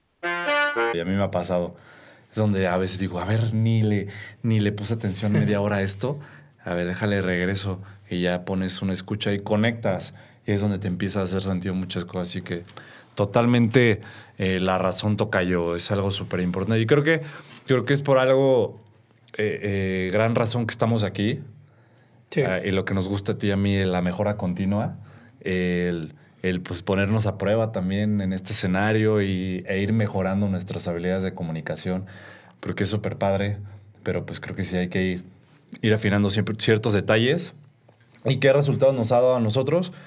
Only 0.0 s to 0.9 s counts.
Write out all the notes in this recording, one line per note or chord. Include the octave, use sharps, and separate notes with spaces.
F3
D4
A#2